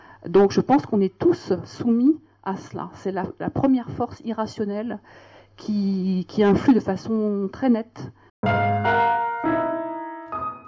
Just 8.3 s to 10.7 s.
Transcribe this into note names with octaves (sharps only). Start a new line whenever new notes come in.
G#2 F5
A#4 F5 F#5 A#5 F#6
D#4 E4
D#6